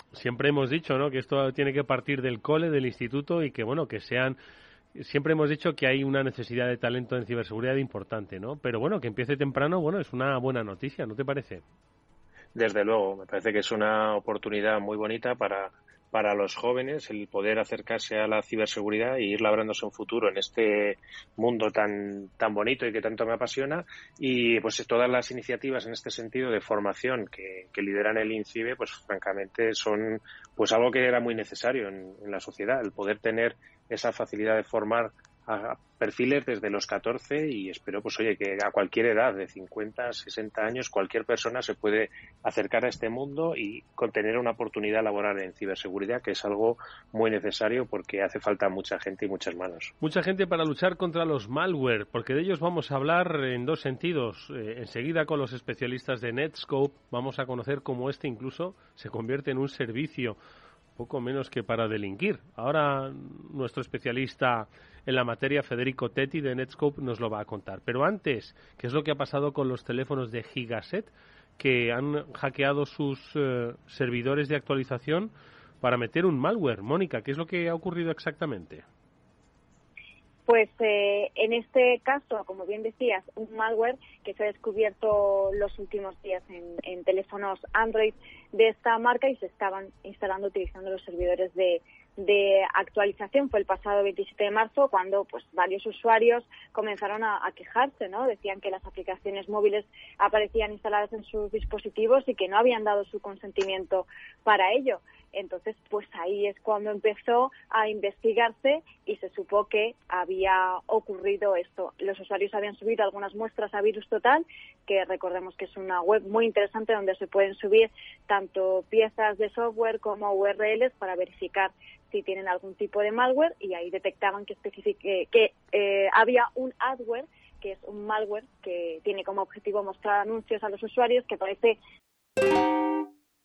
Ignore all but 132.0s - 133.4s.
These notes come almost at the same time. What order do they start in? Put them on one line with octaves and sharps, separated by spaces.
C5 G4 G#5 D#4 F#5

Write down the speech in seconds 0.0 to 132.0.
siempre hemos dicho ¿no? que esto tiene que partir del cole, del instituto y que bueno que sean siempre hemos dicho que hay una necesidad de talento en ciberseguridad importante, ¿no? Pero bueno, que empiece temprano, bueno, es una buena noticia, ¿no te parece? Desde luego, me parece que es una oportunidad muy bonita para, para los jóvenes el poder acercarse a la ciberseguridad y ir labrándose un futuro en este mundo tan, tan bonito y que tanto me apasiona. Y pues todas las iniciativas en este sentido de formación que, lideran el INCIBE, pues francamente son pues algo que era muy necesario en la sociedad, el poder tener esa facilidad de formar a perfiles desde los 14 y espero, pues oye, que a cualquier edad, de 50, 60 años, cualquier persona se puede acercar a este mundo y tener una oportunidad laboral en ciberseguridad, que es algo muy necesario porque hace falta mucha gente y muchas manos. Mucha gente para luchar contra los malware, porque de ellos vamos a hablar en dos sentidos. Eh, enseguida con los especialistas de Netscope vamos a conocer cómo este incluso se convierte en un servicio poco menos que para delinquir. Ahora nuestro especialista en la materia, Federico Tetti de Netscope, nos lo va a contar. Pero antes, ¿qué es lo que ha pasado con los teléfonos de Gigaset que han hackeado sus eh, servidores de actualización para meter un malware? Mónica, ¿qué es lo que ha ocurrido exactamente? Pues eh, en este caso, como bien decías, un malware que se ha descubierto los últimos días en, en, teléfonos Android de esta marca y se estaban instalando utilizando los servidores de, de actualización fue el pasado 27 de marzo cuando pues varios usuarios comenzaron a, a, quejarse, ¿no? Decían que las aplicaciones móviles aparecían instaladas en sus dispositivos y que no habían dado su consentimiento para ello. Entonces, pues ahí es cuando empezó a investigarse y se supo que había ocurrido esto. Los usuarios habían subido algunas muestras a Virus Total, que recordemos que es una web muy interesante donde se pueden subir tanto piezas de software como URLs para verificar si tienen algún tipo de malware y ahí detectaban que, que eh, había un adware que es un malware que tiene como objetivo mostrar anuncios a los usuarios que parece